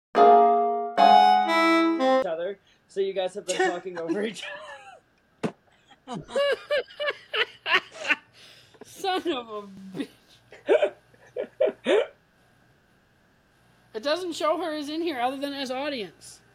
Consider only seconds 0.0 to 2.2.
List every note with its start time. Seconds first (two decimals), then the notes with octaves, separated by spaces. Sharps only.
0.15 A#3 G#4 F5
0.98 G#3 F5 F#5 G#5
1.46 E4
1.99 C4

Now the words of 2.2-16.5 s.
other. So you guys have been talking over each other. Son of a bitch. it doesn't show her as in here other than as audience.